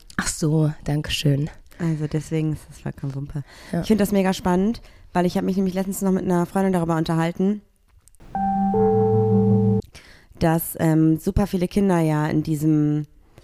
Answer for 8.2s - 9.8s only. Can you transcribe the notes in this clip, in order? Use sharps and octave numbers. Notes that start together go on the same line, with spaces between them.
G3 G5
G3
A2 A4
A2
A2
G3
A2